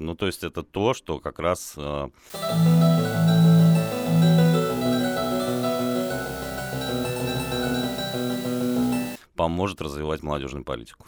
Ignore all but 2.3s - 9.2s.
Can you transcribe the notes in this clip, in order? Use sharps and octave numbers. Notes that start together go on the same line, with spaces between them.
G3 D5
E5
A1 D5
B3
G3 E5
A2
F#5
A1
A1 G5
A2
G3
A2 A5
B3
A1
F#3 G5
B3 B4
F#3 A4
B1
B2 E5
G5
F#3 F#5
B1 E5
F#3
D5
B2
B3 E5
B2
F#3
C2 F#5
C2
G3
G3 F#5
C2
G5
B2
B2 A5
C2 A5
G5
C2 A5
B2 G5
C2 F#5
G5
G3
G3 G5
B2
G3
B2
B2
B1
G3 A5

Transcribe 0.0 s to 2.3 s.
Ну, то есть это то, что как раз а,